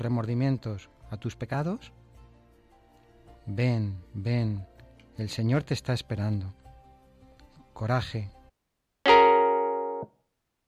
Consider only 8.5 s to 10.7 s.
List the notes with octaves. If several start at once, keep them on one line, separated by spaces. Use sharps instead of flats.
C#4 F#4 G#4 A#4